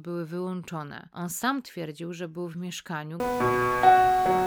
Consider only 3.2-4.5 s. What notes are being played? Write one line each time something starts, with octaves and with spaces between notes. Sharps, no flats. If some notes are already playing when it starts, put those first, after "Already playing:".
Already playing: B3
B2
F#4
F#3